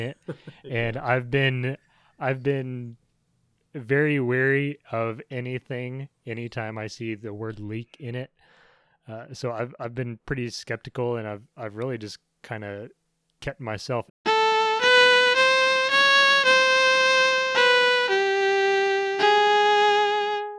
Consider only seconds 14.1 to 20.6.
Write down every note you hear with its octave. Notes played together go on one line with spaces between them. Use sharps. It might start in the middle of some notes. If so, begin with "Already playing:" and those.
A4
B4
C5
C#5
C5
B4
G4
G#4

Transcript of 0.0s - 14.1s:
it, and I've been I've been very wary of anything anytime I see the word leak in it. Uh, so I've I've been pretty skeptical, and I've I've really just kind of kept myself